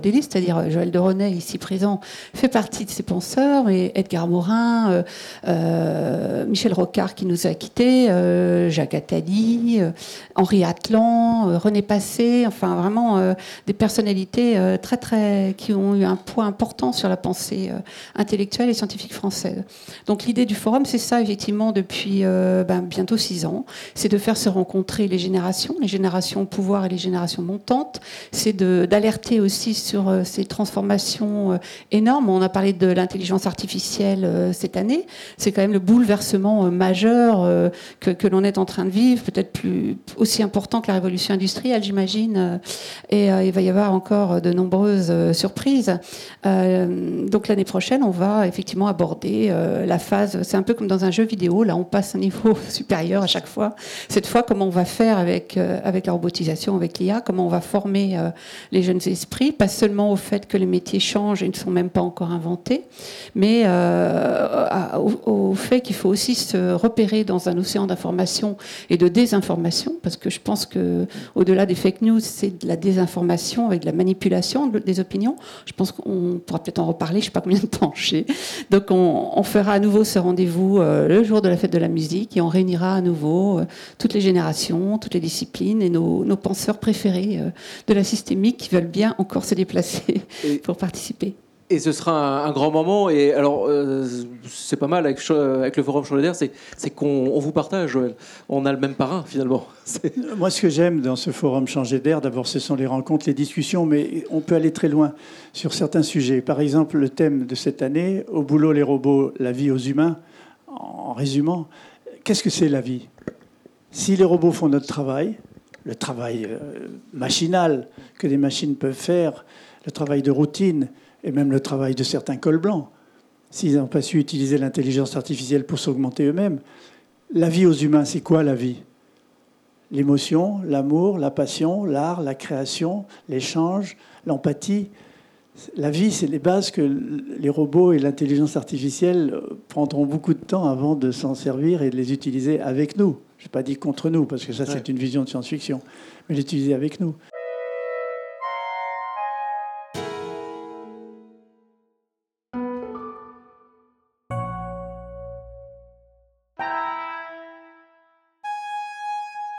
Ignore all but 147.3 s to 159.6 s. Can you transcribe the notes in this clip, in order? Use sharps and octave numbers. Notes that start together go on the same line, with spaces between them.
B4 C#5 D#5 E5
C#5 F5 F#5 A#5 C6
C#5 D#5 G#5
A3 E4 G#4 A#4 F#5 G#5
B3
A4
D6
A#1 C#5 F#5
E4 G5 A#5
G#5